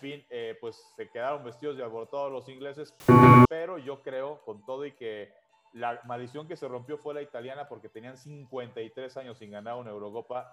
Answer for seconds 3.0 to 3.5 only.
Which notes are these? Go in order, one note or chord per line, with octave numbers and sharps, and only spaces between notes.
B2
B2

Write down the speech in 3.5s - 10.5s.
pero yo creo, con todo y que la maldición que se rompió fue la italiana porque tenían 53 años sin ganar una Eurocopa,